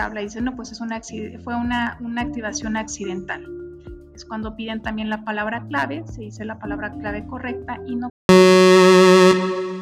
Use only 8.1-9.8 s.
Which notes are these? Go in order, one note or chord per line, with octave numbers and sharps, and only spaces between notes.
F#3